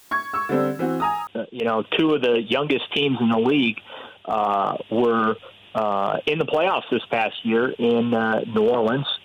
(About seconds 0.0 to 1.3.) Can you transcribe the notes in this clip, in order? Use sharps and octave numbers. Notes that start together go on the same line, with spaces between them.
C#6 G#6
C#6 E6
D3 G3 C4 D4
E3 C4 F#4
G#5 A#5 D#6